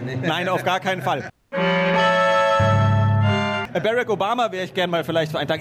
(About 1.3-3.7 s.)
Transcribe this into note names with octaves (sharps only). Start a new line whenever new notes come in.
F3 G3 C#5
E5 A5 A6 F#7
G#2 C#3 F#3
G#3 G4 F5